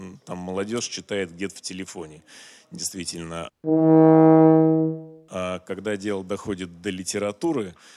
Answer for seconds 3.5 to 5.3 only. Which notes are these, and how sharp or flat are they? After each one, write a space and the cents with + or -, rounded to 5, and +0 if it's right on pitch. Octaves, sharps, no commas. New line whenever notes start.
D#3 +45